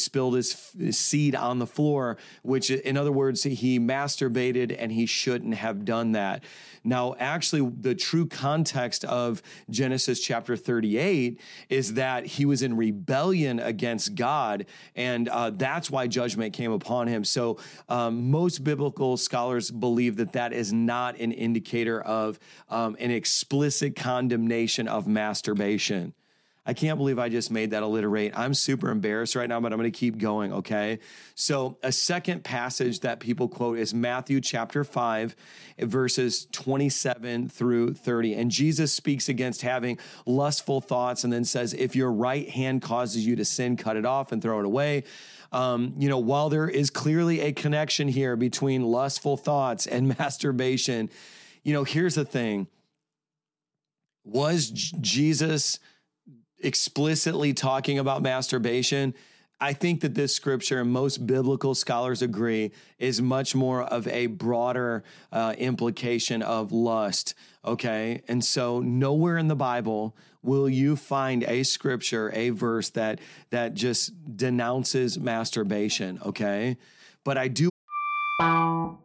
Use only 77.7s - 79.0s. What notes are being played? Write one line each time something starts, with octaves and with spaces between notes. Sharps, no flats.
D6
E3 F#5 G#5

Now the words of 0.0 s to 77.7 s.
spilled his, his, seed on the floor, which, in other words, he masturbated and he shouldn't have done that. Now, actually, the true context of Genesis chapter 38 is that he was in rebellion against God, and uh, that's why judgment came upon him. So, um, most biblical scholars believe that that is not an indicator of um, an explicit condemnation of masturbation. I can't believe I just made that alliterate. I'm super embarrassed right now, but I'm going to keep going. Okay. So a second passage that people quote is Matthew chapter five, verses 27 through 30. And Jesus speaks against having lustful thoughts and then says, if your right hand causes you to sin, cut it off and throw it away. Um, you know, while there is clearly a connection here between lustful thoughts and masturbation, you know, here's the thing. Was Jesus explicitly talking about masturbation, I think that this scripture, and most biblical scholars agree, is much more of a broader uh, implication of lust. Okay. And so nowhere in the Bible will you find a scripture, a verse that, that just denounces masturbation. Okay. But I do